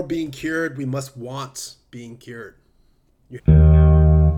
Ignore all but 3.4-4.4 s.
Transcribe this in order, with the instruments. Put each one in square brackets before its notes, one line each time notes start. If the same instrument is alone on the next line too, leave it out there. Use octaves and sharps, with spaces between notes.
[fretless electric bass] D#2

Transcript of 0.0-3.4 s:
being cured, we must want being cured. You